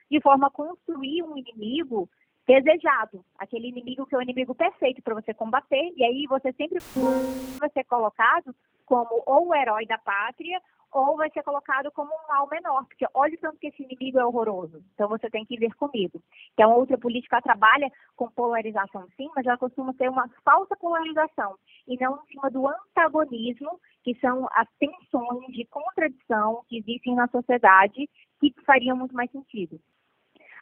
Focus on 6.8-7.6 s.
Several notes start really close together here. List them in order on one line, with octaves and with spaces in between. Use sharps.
C4 B3 A#4 C5